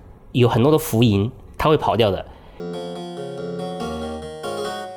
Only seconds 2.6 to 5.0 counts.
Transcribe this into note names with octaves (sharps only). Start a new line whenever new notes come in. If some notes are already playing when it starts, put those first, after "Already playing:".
Already playing: F2 B3
F3
F3
C#3
F2
F#3
D#2 A#3 C#4
D#3
D#3
G#2 C#4 F4
G#4
F#3 D#4 F#4